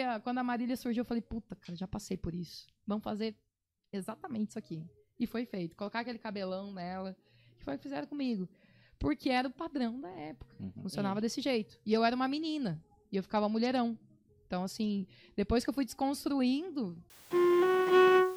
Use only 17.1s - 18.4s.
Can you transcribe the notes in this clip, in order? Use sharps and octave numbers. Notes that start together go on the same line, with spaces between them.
F4
F#4
F#4